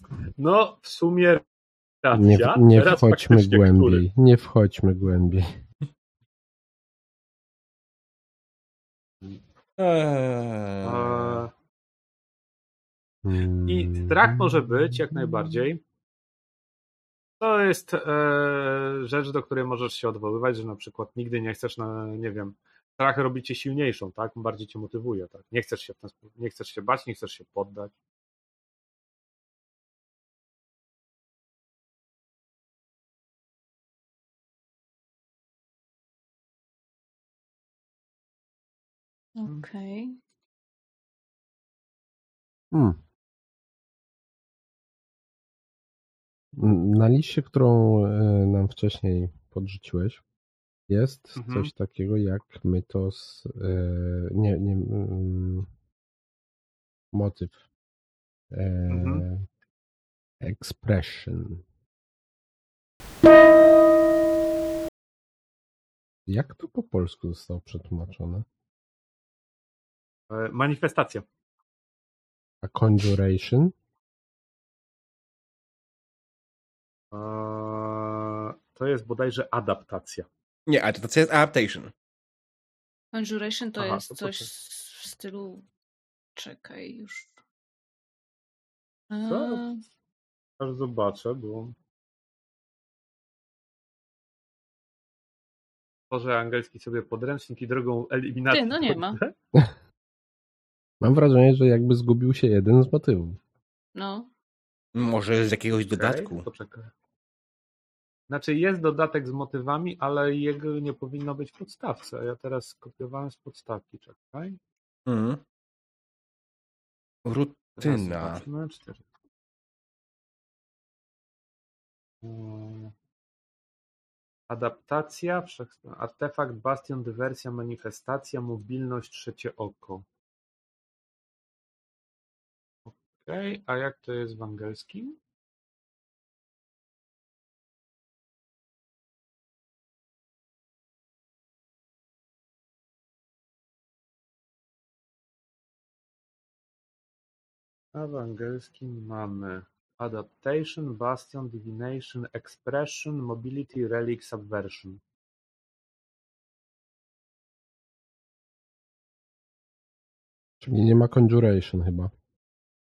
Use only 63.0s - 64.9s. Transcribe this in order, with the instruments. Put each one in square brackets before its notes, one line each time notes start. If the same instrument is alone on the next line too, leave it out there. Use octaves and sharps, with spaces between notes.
[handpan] E4 D#5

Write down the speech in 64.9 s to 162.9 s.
Jak to po polsku zostało przetłumaczone? E, manifestacja. A conjuration? To jest bodajże adaptacja. Nie, to jest adaptation. Conjuration to Aha, jest to- coś to- w stylu. Czekaj już. Co? Eee, Aż zobaczę, bo. Tworzę angielski sobie podręcznik i drogą eliminacji. Ty, no nie ma. Mam wrażenie, że jakby zgubił się jeden z motywów. No. Może z jakiegoś dodatku. Poczekaj. Znaczy jest dodatek z motywami, ale jego nie powinno być w podstawce. a Ja teraz skopiowałem z podstawki. Czekaj. Teraz Rutyna. zobaczmy. Cztery. Mm. Adaptacja, artefakt, bastion, dywersja, manifestacja, mobilność, trzecie oko. Okej, a jak to jest w angielskim? A w angielskim mamy Adaptation, Bastion, Divination, Expression, Mobility, Relic, Subversion. Czyli nie ma conjuration chyba.